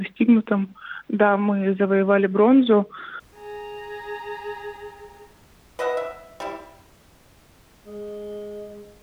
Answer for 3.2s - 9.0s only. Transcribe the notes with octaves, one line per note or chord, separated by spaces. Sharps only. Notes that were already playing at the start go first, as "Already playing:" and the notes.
G#4 A#5
B4 D#5 E5 F#5
E5
G3 E4
G#3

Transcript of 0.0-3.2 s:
достигнутом. Да, мы завоевали бронзу,